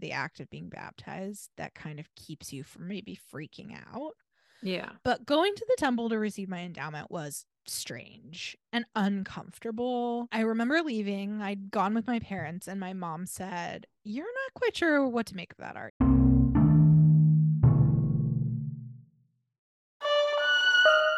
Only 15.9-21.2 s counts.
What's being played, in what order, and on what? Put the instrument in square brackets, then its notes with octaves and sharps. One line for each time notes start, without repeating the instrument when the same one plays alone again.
[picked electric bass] C2 A#3 C4
D#3 A3 D4
B2 D3 E3 A3
[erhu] D5
F#6
[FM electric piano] D#5 F6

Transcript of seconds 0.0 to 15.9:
the act of being baptized that kind of keeps you from maybe freaking out. Yeah. But going to the temple to receive my endowment was strange and uncomfortable. I remember leaving. I'd gone with my parents, and my mom said, You're not quite sure what to make of that, are